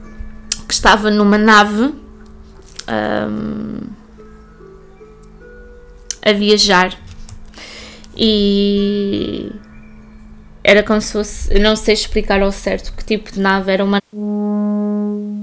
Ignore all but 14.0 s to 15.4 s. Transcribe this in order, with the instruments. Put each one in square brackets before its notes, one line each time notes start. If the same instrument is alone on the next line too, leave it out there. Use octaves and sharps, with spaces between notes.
[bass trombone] G#3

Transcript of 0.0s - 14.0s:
que estava numa nave um, a viajar e era como se fosse, não sei explicar ao certo que tipo de nave era uma